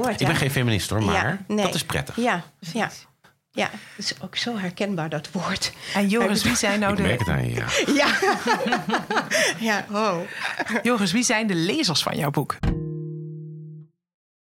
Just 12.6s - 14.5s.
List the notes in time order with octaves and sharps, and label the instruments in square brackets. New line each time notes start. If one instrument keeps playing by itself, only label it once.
[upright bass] D#3 F4